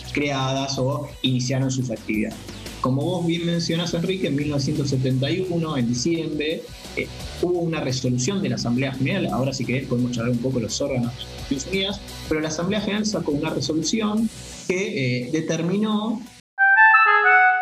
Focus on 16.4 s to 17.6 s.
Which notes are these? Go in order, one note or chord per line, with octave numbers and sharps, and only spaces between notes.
G5
A5
E6
G#4
F#5